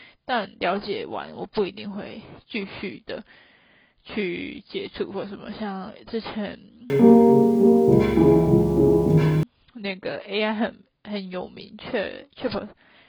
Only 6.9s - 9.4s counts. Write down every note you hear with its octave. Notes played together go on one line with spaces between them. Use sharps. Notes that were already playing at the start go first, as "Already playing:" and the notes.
Already playing: C#3
G3 A#3
C#3
G3 A#3
C#2
C#3 E3
C#2
C#3 E3
D#3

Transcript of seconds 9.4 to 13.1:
那个 AI 很。很有名，确确不